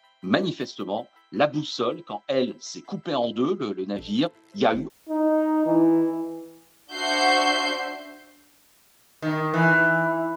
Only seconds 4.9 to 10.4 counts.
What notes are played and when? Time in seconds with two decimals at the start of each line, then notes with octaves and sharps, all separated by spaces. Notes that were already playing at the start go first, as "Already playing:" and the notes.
5.09 D#4
5.66 E3
6.91 D4 F#4 C5 E5 G6 C7
9.22 D#3
9.54 E3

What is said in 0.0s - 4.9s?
manifestement, la boussole, quand elle s'est coupée en deux, le, navire, il n'y a eu